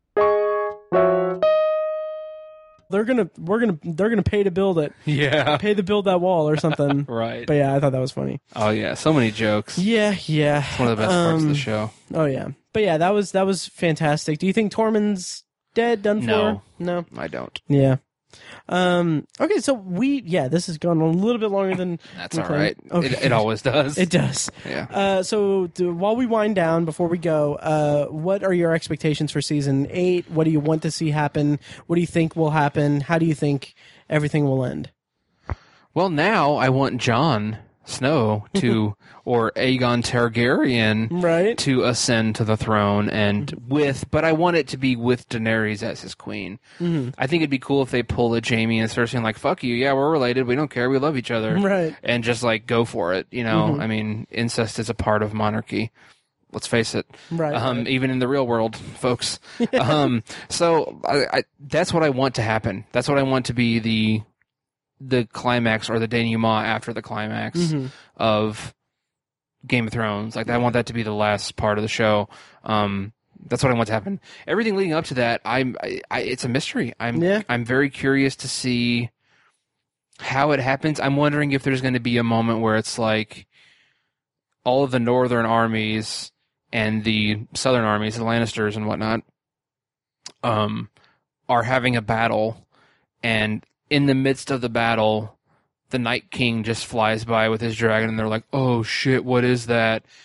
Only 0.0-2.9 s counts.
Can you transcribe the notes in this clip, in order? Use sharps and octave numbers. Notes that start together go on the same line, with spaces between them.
G#4 D#5 G#5 C#6
F3 F#4 C#5 E5
D#5